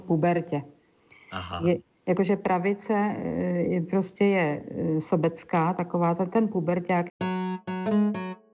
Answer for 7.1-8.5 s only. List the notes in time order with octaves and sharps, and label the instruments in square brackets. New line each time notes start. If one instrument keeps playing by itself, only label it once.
[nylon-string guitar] F#3
F#3
A3
G#3
F#3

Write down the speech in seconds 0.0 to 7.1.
v pubertě. Aha. Je, Jakože pravice je, prostě je e, sobecká, taková ta, ten puberták,